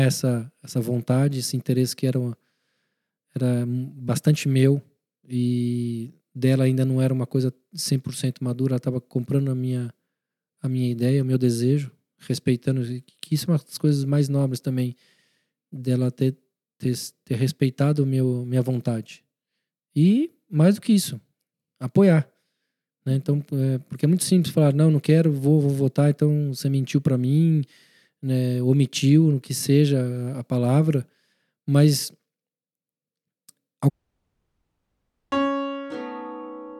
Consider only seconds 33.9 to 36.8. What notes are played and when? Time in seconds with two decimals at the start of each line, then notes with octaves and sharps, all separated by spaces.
35.32 C#4
35.90 A3 B3 D#4